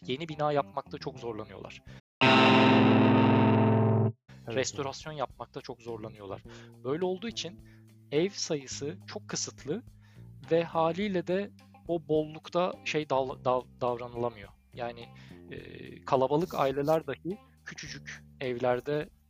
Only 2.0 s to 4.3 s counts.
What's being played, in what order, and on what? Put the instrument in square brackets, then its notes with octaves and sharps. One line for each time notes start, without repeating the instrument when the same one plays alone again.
[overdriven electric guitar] A2 C3